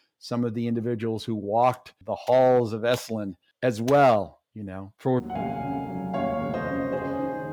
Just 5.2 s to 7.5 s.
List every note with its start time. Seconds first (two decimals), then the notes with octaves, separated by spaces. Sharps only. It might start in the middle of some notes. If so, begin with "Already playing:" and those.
Already playing: D#2 F#3
5.30 F#5
5.35 F1 F5 G#5
5.61 C#3
5.88 F#3
6.13 D#2 C#5 F5
6.41 F1
6.54 C5 D#5
6.67 C#3
6.92 C#4 G#4 C5
7.19 D#3